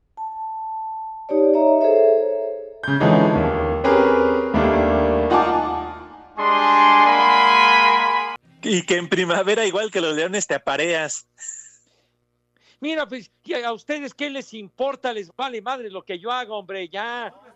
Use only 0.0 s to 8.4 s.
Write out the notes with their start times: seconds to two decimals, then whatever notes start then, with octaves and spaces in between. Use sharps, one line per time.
0.17 A5
1.29 D#4 G4 C#5 D5
1.54 C#5 D#5 E5 A#5
1.81 G#4 A4 C5 C#5 E5
2.83 C#3 G6
3.00 D3 E3 F3 G#3 C#4 D#4
3.35 D#2
3.84 C4 C#4 G4 G#4 A#4 B4
4.54 D#2 G3 A3 A#3 D4
5.30 D#4 F4 F#5 G#5 A5 D6
6.38 G3 G#3 D4 G#4 C6
7.06 G#3 A#3 F#5 G#5 B5 C6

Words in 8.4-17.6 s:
Y que en primavera, igual que los leones, te apareas. Mira, pues, a ustedes qué les importa? Les vale madre lo que yo hago, hombre, ya.